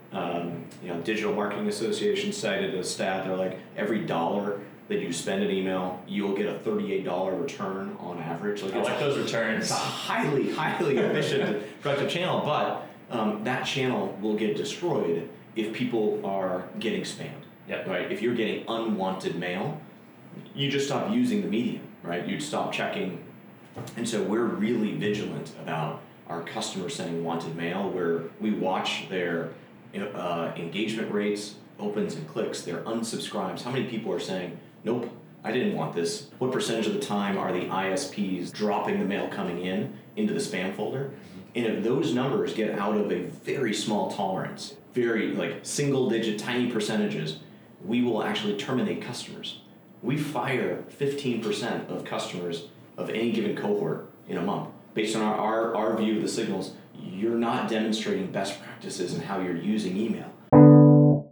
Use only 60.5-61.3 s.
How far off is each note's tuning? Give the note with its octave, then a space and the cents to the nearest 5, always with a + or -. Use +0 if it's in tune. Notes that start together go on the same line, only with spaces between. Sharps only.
D3 +0 B3 +0 A#5 +0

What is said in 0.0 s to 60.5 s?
Um, you know, Digital Marketing Association cited a stat. They're like every dollar that you spend in email, you will get a thirty-eight dollar return on average. Like I like those returns. It's a highly, highly efficient, productive channel, but um, that channel will get destroyed if people are getting spammed. Yep. Right. If you're getting unwanted mail, you just stop using the medium, right? You'd stop checking. And so we're really vigilant about our customers sending wanted mail where we watch their uh, engagement rates, opens and clicks, their unsubscribes. How many people are saying, nope, I didn't want this? What percentage of the time are the ISPs dropping the mail coming in into the spam folder? And if those numbers get out of a very small tolerance, very like single digit, tiny percentages, we will actually terminate customers. We fire 15% of customers of any given cohort in a month based on our, our, our view of the signals. You're not demonstrating best practices in how you're using email.